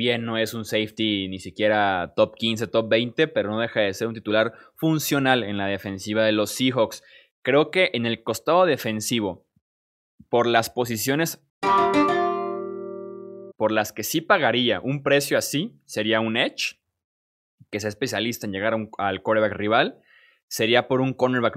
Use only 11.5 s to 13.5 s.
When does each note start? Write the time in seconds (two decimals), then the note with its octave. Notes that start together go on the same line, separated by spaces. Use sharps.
11.63 G3 G4
11.67 A#2
11.78 F4
11.94 D4
12.08 F4